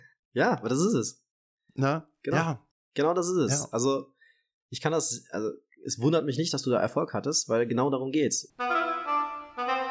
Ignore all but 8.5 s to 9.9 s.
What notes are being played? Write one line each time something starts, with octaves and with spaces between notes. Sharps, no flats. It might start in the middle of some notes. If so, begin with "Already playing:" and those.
B3
F4
E4
D4
B3
C4